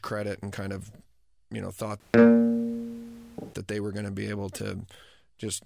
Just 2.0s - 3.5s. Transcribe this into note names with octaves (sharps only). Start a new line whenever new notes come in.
A#2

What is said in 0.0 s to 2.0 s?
credit and kind of, you know, thought